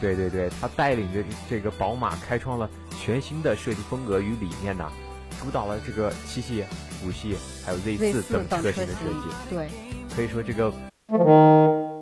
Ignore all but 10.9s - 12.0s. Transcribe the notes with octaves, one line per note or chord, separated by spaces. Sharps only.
A3
F3
D#3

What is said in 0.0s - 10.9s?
对对对，他带领着这个宝马开创了全新的设计风格与理念呢，主导了这个七系、五系还有 Z 四 Z4 等车型的设计。对，可以说这个